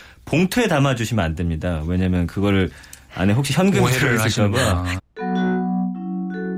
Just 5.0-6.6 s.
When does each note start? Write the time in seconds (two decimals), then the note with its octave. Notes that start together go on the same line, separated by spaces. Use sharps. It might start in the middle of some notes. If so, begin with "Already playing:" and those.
5.17 F#3 B3 F#4 A4
5.36 F#4
5.95 F#3 C#4 E4
6.30 F#4
6.34 A4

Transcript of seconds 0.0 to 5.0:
봉투에 담아 주시면 안 됩니다. 왜냐면 그걸 안에 혹시 현금이 들어있을까봐.